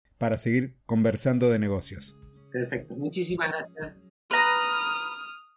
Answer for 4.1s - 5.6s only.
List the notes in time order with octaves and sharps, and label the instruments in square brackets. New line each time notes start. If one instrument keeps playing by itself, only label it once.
[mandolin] B4 A#5 [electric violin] D#6 F6